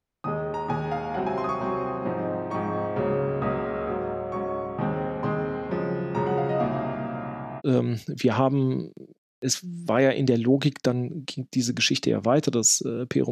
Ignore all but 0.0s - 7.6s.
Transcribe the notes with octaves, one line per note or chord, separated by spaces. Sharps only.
D#2 D#3 G#3 D#6
A#5
D#2 D#3 G#3 G#5
F5
C2 C3 F#3 C4 F#5
G#5
C6
D#6
C#6
C2 C3 F#3 C4
G#2 F3 C4 D#4
G#2 F3 C4 D#4 C#6
C#2 C#3 F#3 A#3 C#4
C#2 C#3 F#3 A#3 C#4 D#6
G#2 F#3 C#4
G#2 F#3 C#4 C#6
D#2 D#3 G#3 C4
D#2 D#3 G#3 C4 C6
F#2 C#3 F3 G#3
F#2 C#3 F3 G#3 A#5
F#5
F5
D#5
C2 A#2 F#3 A#3 D#4 F5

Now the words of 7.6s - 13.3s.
Ähm, wir haben es war ja in der Logik, dann ging diese Geschichte ja weiter, dass äh, Pero